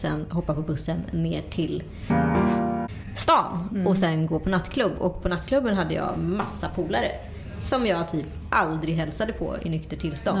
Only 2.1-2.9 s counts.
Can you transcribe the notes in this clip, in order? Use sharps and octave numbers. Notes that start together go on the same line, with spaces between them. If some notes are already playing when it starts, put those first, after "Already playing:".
Already playing: E2 C#3 G3 A#3
G3 A#3 F4